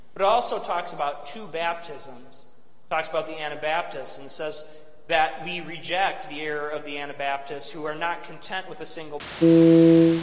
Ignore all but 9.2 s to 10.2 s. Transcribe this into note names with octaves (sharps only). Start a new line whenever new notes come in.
E3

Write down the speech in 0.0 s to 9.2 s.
But it also talks about two baptisms. It talks about the Anabaptists and says that we reject the error of the Anabaptists who are not content with a single